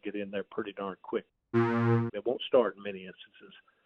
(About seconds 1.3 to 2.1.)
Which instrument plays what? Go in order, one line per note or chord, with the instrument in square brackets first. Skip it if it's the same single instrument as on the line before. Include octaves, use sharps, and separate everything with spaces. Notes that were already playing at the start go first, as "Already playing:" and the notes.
[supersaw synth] A#2